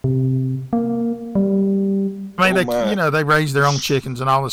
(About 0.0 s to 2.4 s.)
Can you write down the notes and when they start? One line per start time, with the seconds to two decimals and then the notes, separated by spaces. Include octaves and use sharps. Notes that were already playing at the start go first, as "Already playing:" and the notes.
0.04 C3
0.73 A#3
1.35 G3